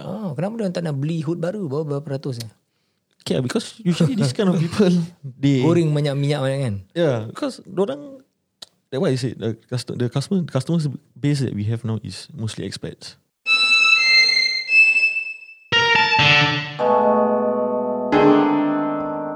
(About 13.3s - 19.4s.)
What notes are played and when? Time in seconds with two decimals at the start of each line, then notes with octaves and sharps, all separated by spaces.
13.48 E6
13.99 C7
14.69 E7
15.73 A#4
15.96 A5
16.19 D3
16.79 B2 G#3 A3
18.12 D3 D#3 C4 D4 G#4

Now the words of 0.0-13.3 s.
Oh, kenapa dia tak nak beli hood baru baru berapa ratus ni? Okay, because usually this kind of people, they... Goreng banyak minyak banyak kan? Yeah, because orang that why I said the customer the customer customer base that we have now is mostly expats.